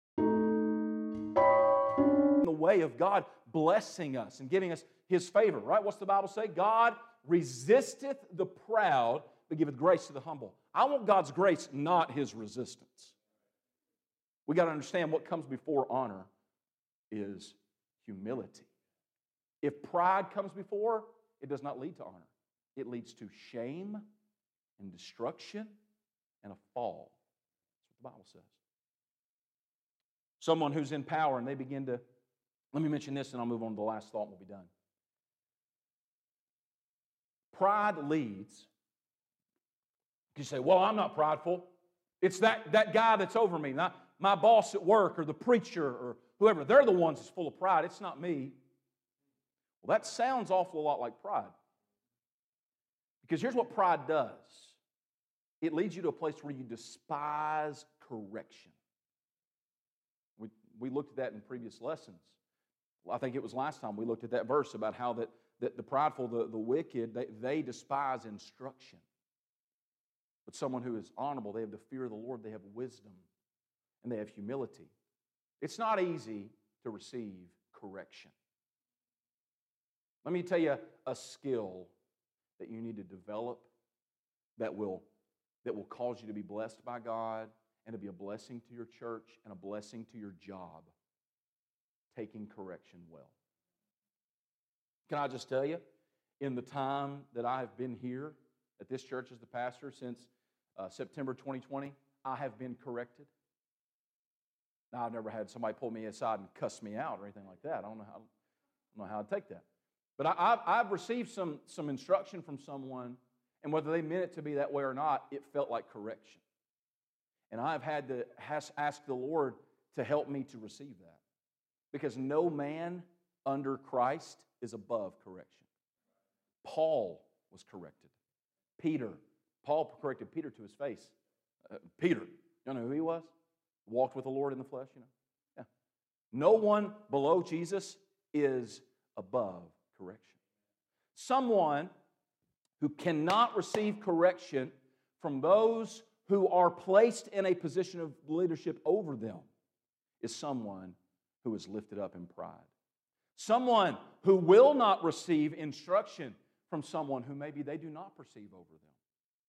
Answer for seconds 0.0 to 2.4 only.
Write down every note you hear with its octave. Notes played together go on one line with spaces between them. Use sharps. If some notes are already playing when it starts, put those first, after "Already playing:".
A3 D#4
C#5 D#5 G5 B5 C#6
C#4 D4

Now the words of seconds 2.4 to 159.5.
the way of God blessing us and giving us his favor, right? What's the Bible say? God resisteth the proud, but giveth grace to the humble. I want God's grace, not his resistance. We got to understand what comes before honor is humility. If pride comes before, it does not lead to honor. It leads to shame and destruction and a fall. That's what the Bible says. Someone who's in power and they begin to, let me mention this and I'll move on to the last thought and we'll be done. Pride leads. You say, well, I'm not prideful. It's that, that guy that's over me, not my boss at work or the preacher or whoever. They're the ones that's full of pride. It's not me. Well, that sounds awful a lot like pride. Because here's what pride does it leads you to a place where you despise correction. We, we looked at that in previous lessons. I think it was last time we looked at that verse about how that that the prideful, the, the wicked, they, they despise instruction. But someone who is honorable, they have the fear of the Lord, they have wisdom, and they have humility. It's not easy to receive correction. Let me tell you a skill that you need to develop that will, that will cause you to be blessed by God and to be a blessing to your church and a blessing to your job. Taking correction well. Can I just tell you, in the time that I have been here at this church as the pastor since uh, September 2020, I have been corrected. Now, I've never had somebody pull me aside and cuss me out or anything like that. I don't know how, I don't know how take that. But I, have received some, some instruction from someone, and whether they meant it to be that way or not, it felt like correction. And I've had to ask the Lord to help me to receive that. Because no man under Christ is above correction. Paul was corrected. Peter, Paul corrected Peter to his face. Uh, Peter, you know who he was? Walked with the Lord in the flesh, you know? Yeah. No one below Jesus is above correction. Someone who cannot receive correction from those who are placed in a position of leadership over them is someone who is lifted up in pride. Someone who will not receive instruction from someone who maybe they do not perceive over them.